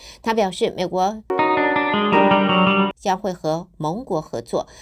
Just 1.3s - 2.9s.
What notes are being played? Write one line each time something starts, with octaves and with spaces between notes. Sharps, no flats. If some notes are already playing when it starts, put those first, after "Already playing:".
Already playing: C#4 F#4 A#4
D#4
D4
D4
G#3
G3 D4 G4 A#4
G3
F#3
G3